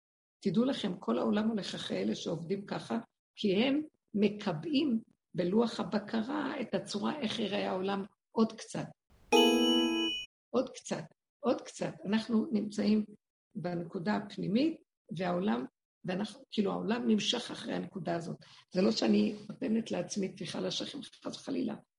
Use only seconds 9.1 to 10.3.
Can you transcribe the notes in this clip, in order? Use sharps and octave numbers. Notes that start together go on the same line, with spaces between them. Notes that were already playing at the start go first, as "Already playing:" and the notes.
A#3 B3 E4 G#4 A4 D#7 F#7